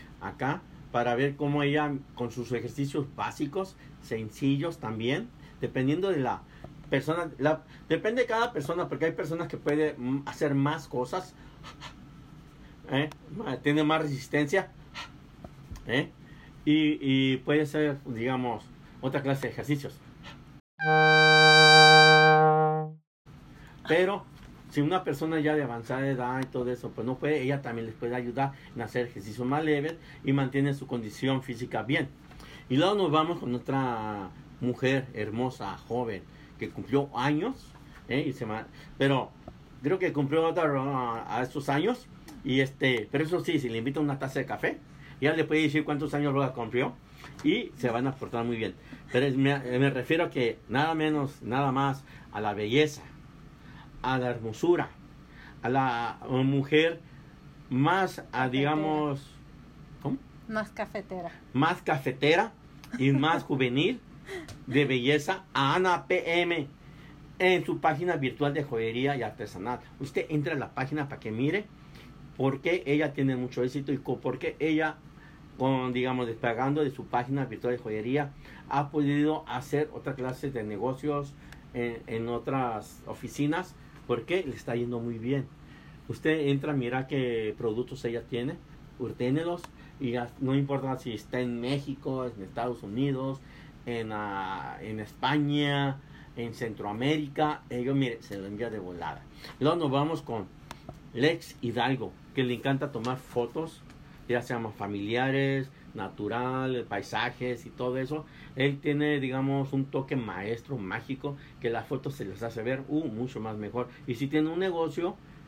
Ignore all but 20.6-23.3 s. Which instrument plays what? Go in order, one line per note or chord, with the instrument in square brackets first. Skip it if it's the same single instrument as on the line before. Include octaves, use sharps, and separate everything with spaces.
[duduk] D#3 [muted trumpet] G5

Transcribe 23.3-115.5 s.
Pero si una persona ya de avanzada edad y todo eso, pues no puede, ella también les puede ayudar en hacer ejercicios más leves y mantiene su condición física bien. Y luego nos vamos con otra mujer hermosa, joven, que cumplió años, ¿eh? y se pero creo que cumplió a, a estos años, y este, pero eso sí, si le invita una taza de café, ya le puede decir cuántos años lo cumplió y se van a portar muy bien. Pero me, refiero a que nada menos, nada más a la belleza, a la hermosura, a la mujer más, a, digamos, ¿cómo? Más cafetera. Más cafetera y más juvenil de belleza a Ana PM en su página virtual de joyería y artesanal. Usted entra a la página para que mire por qué ella tiene mucho éxito y por qué ella con, digamos, despegando de su página virtual de joyería, ha podido hacer otra clase de negocios en, otras oficinas porque le está yendo muy bien. Usted entra, mira qué productos ella tiene, urténelos y no importa si está en México, en Estados Unidos, en, ah, en España, en Centroamérica, ellos, mire, se lo envía de volada. Luego nos vamos con Lex Hidalgo, que le encanta tomar fotos ya seamos familiares, natural, paisajes y todo eso. Él tiene, digamos, un toque maestro, mágico, que las fotos se les hace ver uh, mucho más mejor. Y si tiene un negocio